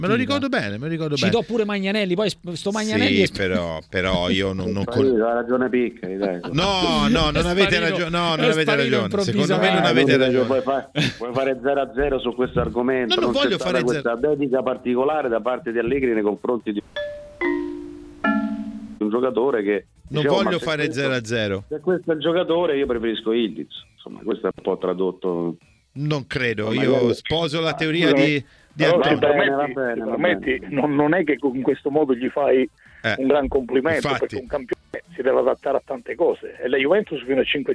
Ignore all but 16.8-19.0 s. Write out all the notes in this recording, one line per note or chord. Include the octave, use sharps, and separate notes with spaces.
D5
D4 F4
G#3 A3 C#4